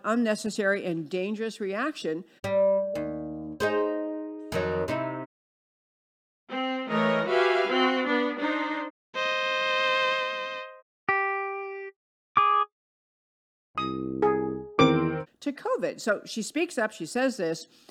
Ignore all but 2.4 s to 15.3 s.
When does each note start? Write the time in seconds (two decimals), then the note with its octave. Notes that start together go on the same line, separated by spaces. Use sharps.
2.44 G3
2.95 D#2
3.60 D#4 G#4 C5
4.52 F2 D#3 F#3
4.88 C3 D#4 E4
6.48 C4
6.89 E3 A3 A#4 C#5 D#5
7.26 F#4 G4 B4 E5 F5 G#5
7.68 C4 F#4
8.05 B3 D4
8.38 D4 D#4 C5
9.15 C5 D#5
11.09 G4
12.37 G#4 D6
13.78 C2 D#6
14.22 G#4
14.79 E2 D#3 C4 D6 D7